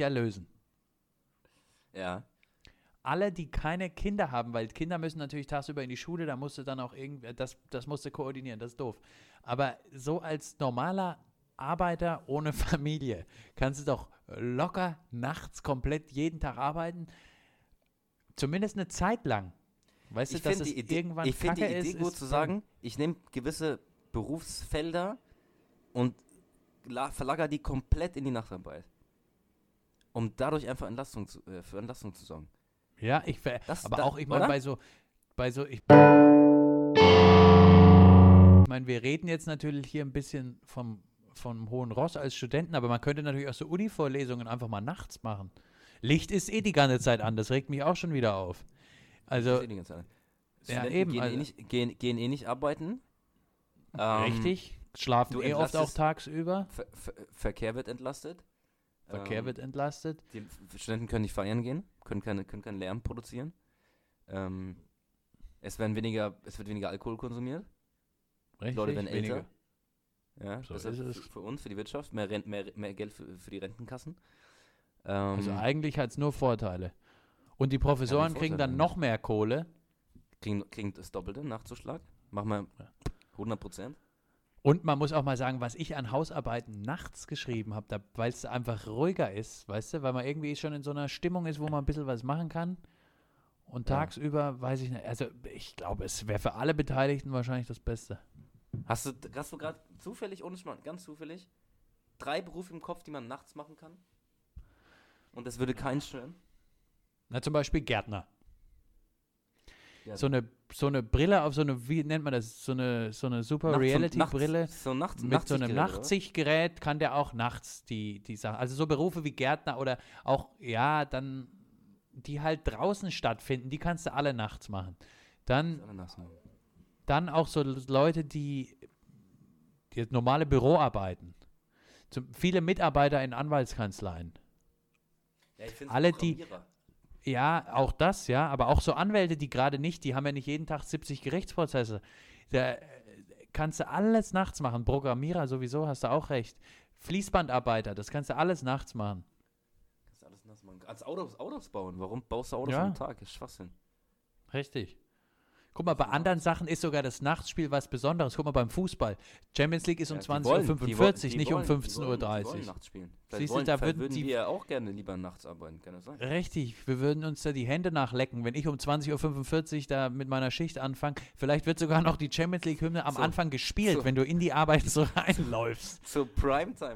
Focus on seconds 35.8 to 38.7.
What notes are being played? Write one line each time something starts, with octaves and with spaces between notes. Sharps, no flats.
D3 B4
F#2 A4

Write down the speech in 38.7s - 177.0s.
meine, wir reden jetzt natürlich hier ein bisschen vom, vom hohen Ross als Studenten, aber man könnte natürlich auch so Uni-Vorlesungen einfach mal nachts machen. Licht ist eh die ganze Zeit an, das regt mich auch schon wieder auf. Also. Eh ja, eben. Gehen, eh also, eh nicht, gehen, gehen eh nicht arbeiten. Richtig. Ähm, Schlafen eh oft auch tagsüber. Ver Ver Verkehr wird entlastet. Verkehr ähm, wird entlastet. Die Studenten können nicht feiern gehen, können, keine, können keinen Lärm produzieren. Ähm, es, werden weniger, es wird weniger Alkohol konsumiert. Richtig, die Leute werden älter. Ja, so ist es. Für, uns, für die Wirtschaft, mehr, Rent, mehr, mehr Geld für, für die Rentenkassen. Ähm, also eigentlich hat es nur Vorteile. Und die Professoren ja, kriegen dann noch mehr Kohle. Kriegen, kriegen das Doppelte, Nachzuschlag. Machen wir 100 Prozent. Und man muss auch mal sagen, was ich an Hausarbeiten nachts geschrieben habe, weil es einfach ruhiger ist, weißt du, weil man irgendwie schon in so einer Stimmung ist, wo man ein bisschen was machen kann. Und tagsüber weiß ich nicht. Also ich glaube, es wäre für alle Beteiligten wahrscheinlich das Beste. Hast du, hast du gerade zufällig, ohne Schmarrn, ganz zufällig, drei Berufe im Kopf, die man nachts machen kann? Und das würde keinen stören? Na, zum Beispiel Gärtner. Ja. So eine, so eine Brille auf so eine, wie nennt man das? So eine, so eine Super Reality-Brille. So nachts, mit so einem Nachtsichtgerät kann der auch nachts die, die Sachen. Also so Berufe wie Gärtner oder auch, ja, dann die halt draußen stattfinden, die kannst du alle nachts machen. Dann, dann auch so Leute, die, die normale Büroarbeiten. Zum, viele Mitarbeiter in Anwaltskanzleien. Ja, alle die ja, auch das, ja, aber auch so Anwälte, die gerade nicht, die haben ja nicht jeden Tag 70 Gerichtsprozesse. Da äh, kannst du alles nachts machen. Programmierer sowieso, hast du auch recht. Fließbandarbeiter, das kannst du alles nachts machen. Alles nachts machen. Als Autos, Autos bauen. Warum baust du Autos ja. am Tag? Ist Schwachsinn. Richtig. Guck mal, bei anderen Sachen ist sogar das Nachtspiel was Besonderes. Guck mal, beim Fußball. Champions League ist um ja, 20.45 Uhr, nicht um 15.30 Uhr. Nachts spielen. Siehst du, da würden, würden die, wir auch gerne lieber nachts arbeiten, kann das sein? Richtig, wir würden uns da die Hände nachlecken, wenn ich um 20.45 Uhr da mit meiner Schicht anfange. Vielleicht wird sogar noch die Champions League-Hymne am so, Anfang gespielt, so, wenn du in die Arbeit so reinläufst. Zur Primetime,